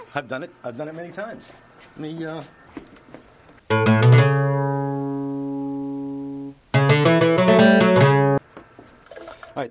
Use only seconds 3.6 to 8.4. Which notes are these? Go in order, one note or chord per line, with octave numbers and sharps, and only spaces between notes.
A2
A2
B2
D3
C#3
C#3
D3
E3
E3
F#3
A3
G3
F#3
B2
C#3